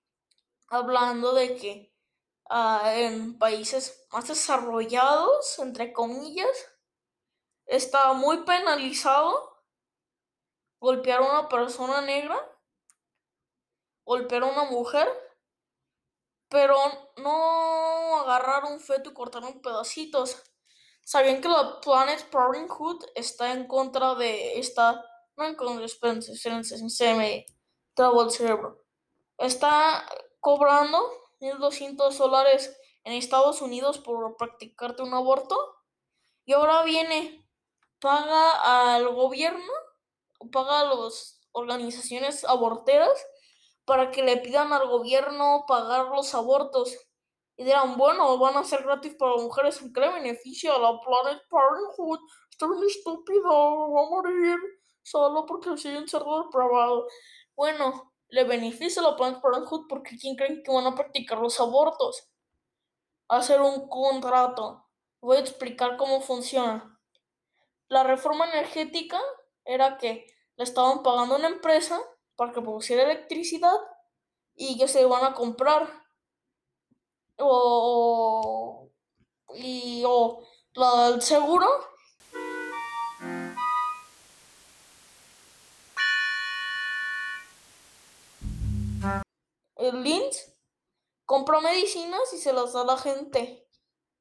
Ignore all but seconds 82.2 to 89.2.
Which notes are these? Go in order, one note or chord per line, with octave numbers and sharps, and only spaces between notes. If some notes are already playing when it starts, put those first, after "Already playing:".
D#4 F#4 A#4 B4
A#5 D6
F3 A3 C4 D4 D#4 F4
B5 D#6
C#6 F#6 A6 A#6 D7 F#7
A#1 D#3
D2 G#2
G3